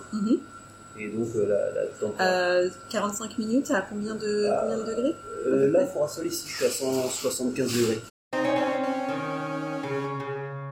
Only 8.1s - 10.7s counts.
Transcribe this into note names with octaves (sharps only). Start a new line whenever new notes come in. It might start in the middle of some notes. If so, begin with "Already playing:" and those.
C4 D#4
C#4
C4 C#4
C#4
D#3
C#3
C#3